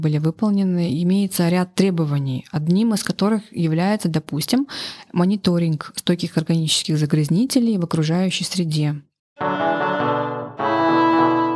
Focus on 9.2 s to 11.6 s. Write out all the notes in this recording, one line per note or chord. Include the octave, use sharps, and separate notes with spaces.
D3 F#3 D4
E3 G#3
D3 F#3
B2 D3
A2 C#3 E4
E3
B2 D3
E3
B2 D3